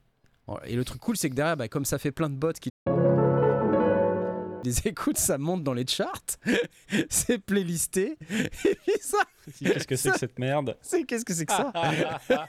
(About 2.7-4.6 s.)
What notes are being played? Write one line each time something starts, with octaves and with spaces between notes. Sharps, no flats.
F2 C#3 F3 G#3 C#5
B4
C#5
A4
B4
B4
A4
G#2 F#3 A3 A4
C#5
B4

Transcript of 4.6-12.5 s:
les écoutent, ça monte dans les charts. c'est playlisté. Et puis ça, Qu'est-ce que c'est que cette merde? C'est qu'est-ce que c'est que ça?